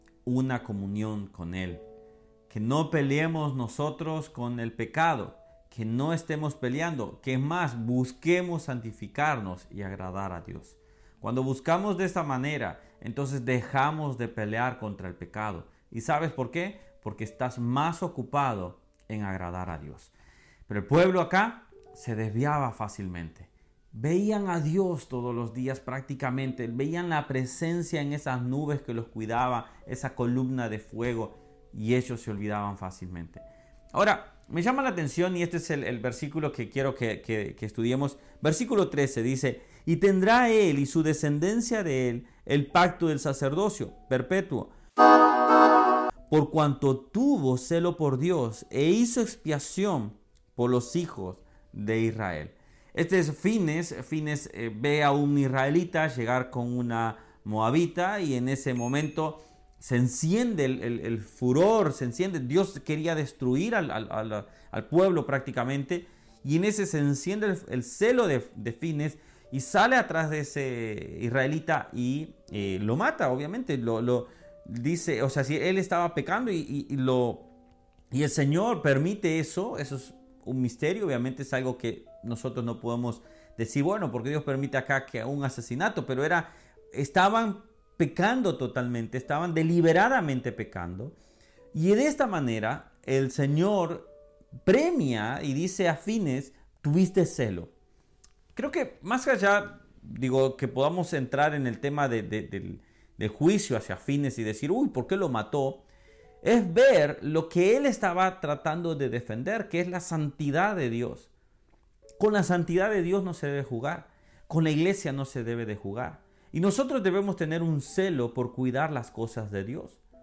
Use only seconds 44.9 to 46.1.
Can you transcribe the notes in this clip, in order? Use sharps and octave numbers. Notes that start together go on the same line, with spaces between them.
B3 D#4 F#4 G#4
B3 D#4 F#4 A4
G#4
F#4
F#4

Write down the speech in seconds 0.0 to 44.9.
una comunión con Él. Que no peleemos nosotros con el pecado, que no estemos peleando, que más busquemos santificarnos y agradar a Dios. Cuando buscamos de esta manera, entonces dejamos de pelear contra el pecado. ¿Y sabes por qué? Porque estás más ocupado en agradar a Dios. Pero el pueblo acá se desviaba fácilmente veían a Dios todos los días prácticamente, veían la presencia en esas nubes que los cuidaba, esa columna de fuego, y ellos se olvidaban fácilmente. Ahora, me llama la atención, y este es el, versículo que quiero que, que, estudiemos, versículo 13 dice, y tendrá él y su descendencia de él el pacto del sacerdocio perpetuo,